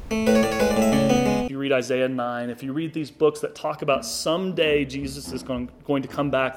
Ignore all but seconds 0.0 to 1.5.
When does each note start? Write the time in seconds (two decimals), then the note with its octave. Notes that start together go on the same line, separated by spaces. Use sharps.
0.11 A3
0.27 A2 B4
0.35 C#5
0.43 A2 D5
0.52 C#5
0.60 G#3 B4
0.71 D5
0.77 A2
0.82 E5
0.92 C#3 D5
1.10 B3
1.26 G#3